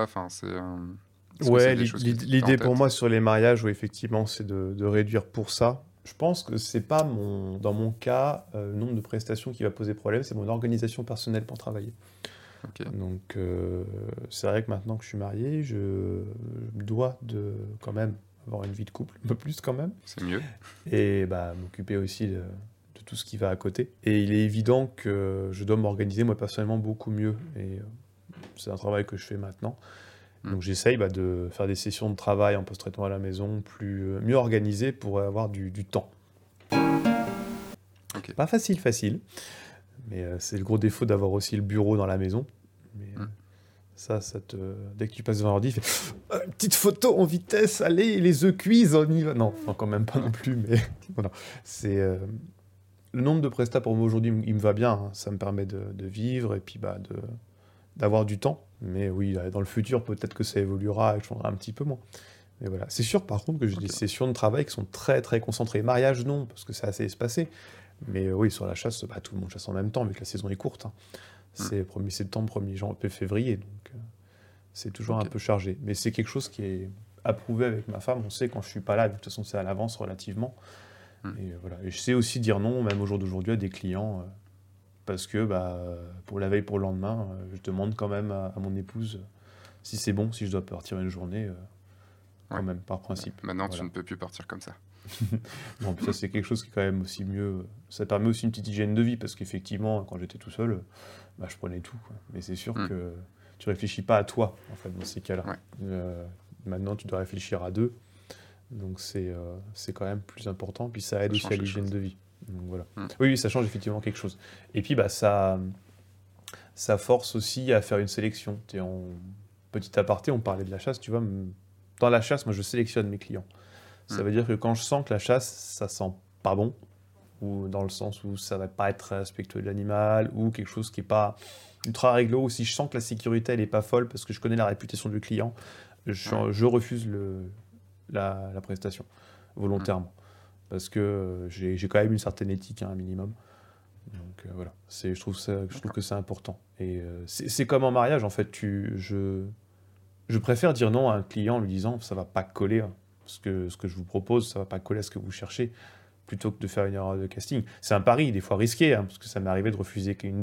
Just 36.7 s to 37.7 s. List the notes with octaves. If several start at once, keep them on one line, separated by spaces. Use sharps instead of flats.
D#3 G3 C#4 E4 D5 G#5
A#3 D5
G3